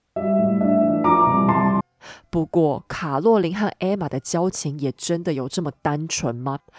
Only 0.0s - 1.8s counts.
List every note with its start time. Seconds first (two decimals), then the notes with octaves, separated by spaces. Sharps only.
0.16 G3 E5
0.39 A2
0.60 D4 E5
0.82 E3
1.04 F3 A#5 D6
1.26 C2
1.48 C2 A5 C6